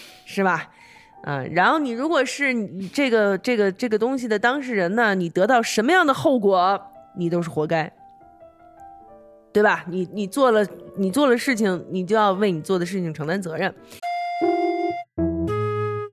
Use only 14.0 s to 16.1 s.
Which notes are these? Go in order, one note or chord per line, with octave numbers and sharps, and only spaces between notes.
F5
E4 F4 G4
E2 F3 E4
A2 G#4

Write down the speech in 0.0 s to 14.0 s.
是吧？啊，然后你如果是你这个这个这个东西的当事人呢，你得到什么样的后果，你都是活该。对吧？你你做了你做了事情，你就要为你做的事情承担责任。